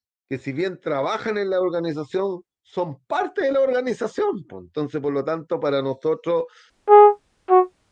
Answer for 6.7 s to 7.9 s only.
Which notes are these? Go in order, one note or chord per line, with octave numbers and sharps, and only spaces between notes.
G#4
F#4